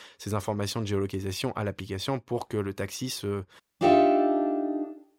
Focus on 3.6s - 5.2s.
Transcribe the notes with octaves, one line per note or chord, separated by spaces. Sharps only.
D4 D#4 F4 G4 A4 E5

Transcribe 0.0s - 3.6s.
ces informations de géolocalisation à l'application pour que le taxi se,